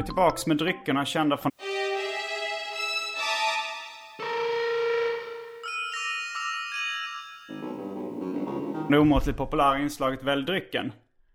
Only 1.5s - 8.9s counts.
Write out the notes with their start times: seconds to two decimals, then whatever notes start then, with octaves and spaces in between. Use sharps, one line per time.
1.60 G4 D#5
1.96 G#4 E5
2.74 E6
3.16 E5 A5 A#5 D6 D#6
4.20 A4 A#4
5.63 E6 F6 D#7
5.92 D6 E6 A#6 F7
6.35 D6 E6 F7
6.72 G#6 D#7 F#7
7.49 G#1
7.62 B1
7.78 G2
7.95 B1
8.10 A#1
8.21 F#2
8.34 G1
8.46 C#2
8.61 E1
8.74 D#3